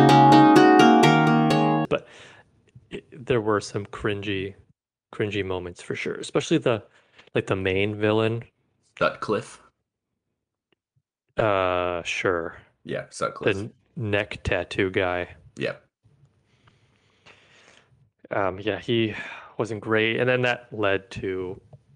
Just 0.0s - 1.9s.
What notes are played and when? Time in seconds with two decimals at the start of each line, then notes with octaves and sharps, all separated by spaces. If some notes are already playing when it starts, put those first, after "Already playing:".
Already playing: C#3 A#3 D#4 F#4
0.09 G#3 C#4
0.32 G#3 D#4
0.56 G#3 F#4
0.79 A#3 A#4
1.03 D#3 A#4
1.27 A#3
1.50 G#3 C#5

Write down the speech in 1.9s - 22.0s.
But it, there were some cringy, cringy moments for sure, especially the like the main villain. Sutcliffe. Uh, sure. Yeah, Sutcliffe. The neck tattoo guy. Yeah. Um, yeah, he wasn't great, and then that led to